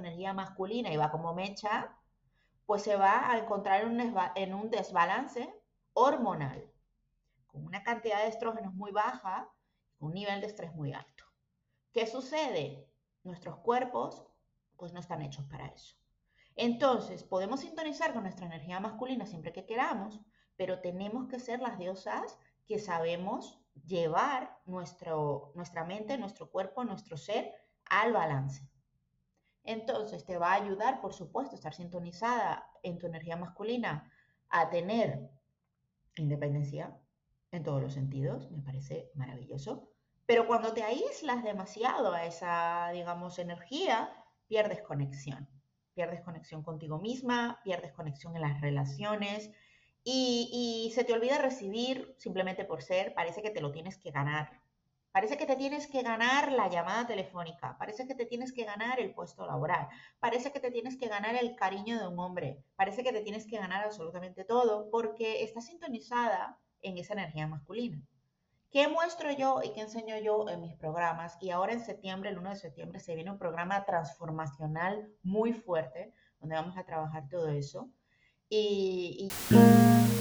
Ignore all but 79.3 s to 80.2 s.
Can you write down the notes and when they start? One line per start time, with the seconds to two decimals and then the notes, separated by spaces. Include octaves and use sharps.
79.51 A#2 G#3 A#3 A#4